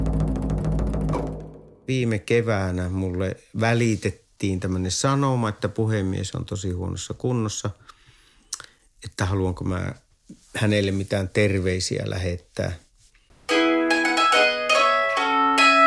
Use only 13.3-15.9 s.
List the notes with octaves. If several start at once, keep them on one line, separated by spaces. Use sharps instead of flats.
B3 E4 G#4
G#5
F#5
E5 G#5
B3 E4 G#4 D#5 F#5
D#5
C#5 E5
C#4 F#4 A4
E5 G#5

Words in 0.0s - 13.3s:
Viime keväänä mulle välitettiin tämmöinen sanoma, että puhemies on tosi huonossa kunnossa, että haluanko mä hänelle mitään terveisiä lähettää–